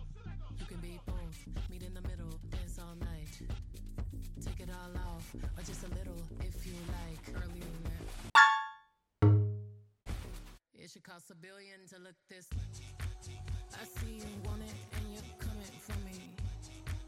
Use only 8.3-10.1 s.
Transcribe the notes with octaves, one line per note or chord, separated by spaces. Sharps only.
A5 C#6 F6 G#6 A6
G#2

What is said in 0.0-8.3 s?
You can be both, meet in the middle, dance all night. Take it all off, or just a little if you like. Earlier.